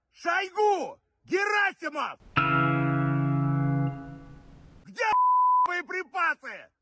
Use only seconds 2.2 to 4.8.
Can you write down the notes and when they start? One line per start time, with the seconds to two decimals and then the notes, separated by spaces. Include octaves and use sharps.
2.37 C#3 E3 E6 F6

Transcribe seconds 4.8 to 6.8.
Где боеприпасы?